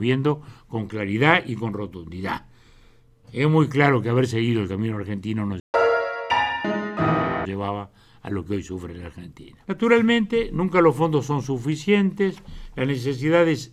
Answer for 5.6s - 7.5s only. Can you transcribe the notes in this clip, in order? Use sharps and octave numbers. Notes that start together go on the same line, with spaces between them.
A#4 C#5 E5 F5 E6 F6
G#5 A#5 A6 D7 F7
G#3
F1 A#1 D#2 D#3 E4 D#6